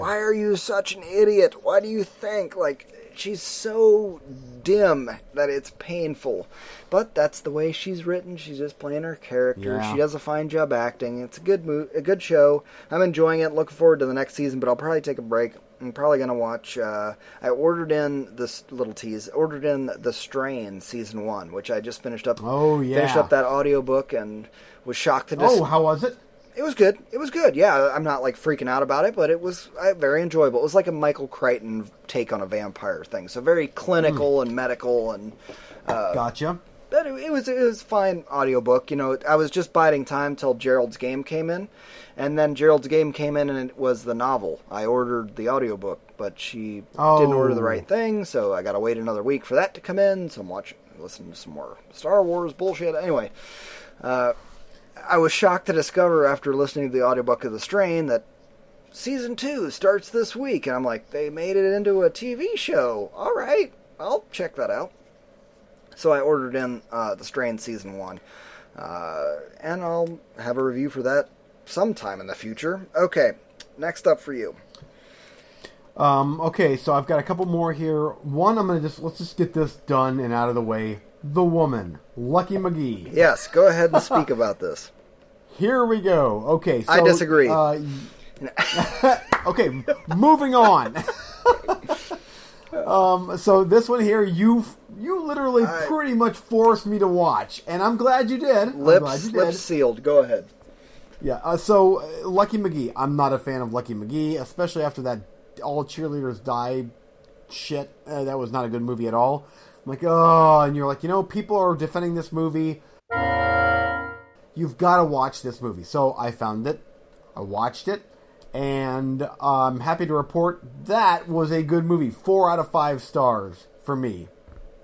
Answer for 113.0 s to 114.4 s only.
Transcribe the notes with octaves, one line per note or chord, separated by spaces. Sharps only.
E2 A2 C#4 A#4 F5 B5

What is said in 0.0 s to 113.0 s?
Why are you such an idiot? Why do you think like she's so dim that it's painful? But that's the way she's written. She's just playing her character. Yeah. She does a fine job acting. It's a good mo- a good show. I'm enjoying it. Looking forward to the next season, but I'll probably take a break. I'm probably gonna watch. Uh, I ordered in this little tease. Ordered in the Strain season one, which I just finished up. Oh, yeah. finished up that audiobook and was shocked to dis- Oh, how was it? It was good. It was good. Yeah, I'm not like freaking out about it, but it was uh, very enjoyable. It was like a Michael Crichton take on a vampire thing. So very clinical mm. and medical, and uh, Gotcha. but it, it was it was fine audiobook. You know, I was just biding time till Gerald's game came in, and then Gerald's game came in, and it was the novel. I ordered the audiobook, but she didn't order the Oh. right thing, so I got to wait another week for that to come in. So I'm watching, listening to some more Star Wars bullshit. Anyway. Uh, I was shocked to discover after listening to the audiobook of The Strain that season two starts this week. And I'm like, they made it into a TV show. All right, I'll check that out. So I ordered in uh, The Strain season one. Uh, and I'll have a review for that sometime in the future. Okay, next up for you. Um, okay, so I've got a couple more here. One, I'm gonna just let's just get this done and out of the way. The woman, Lucky McKee. Yes, go ahead and speak about this. Here we go. Okay, so I disagree. Uh, okay, moving on. Um, so this one here, you you literally I- pretty much forced me to watch, and I'm glad you did. Lips you did. lips sealed. Go ahead. Yeah. Uh, so uh, Lucky McKee, I'm not a fan of Lucky McKee, especially after that all cheerleaders die shit. Uh, that was not a good movie at all. I'm like, oh, and you're like, you know, people are defending this movie.